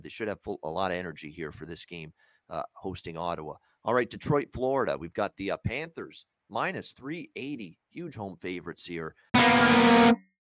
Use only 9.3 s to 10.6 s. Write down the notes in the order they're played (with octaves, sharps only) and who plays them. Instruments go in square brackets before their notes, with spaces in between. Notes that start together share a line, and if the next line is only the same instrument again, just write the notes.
[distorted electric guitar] A#3 B3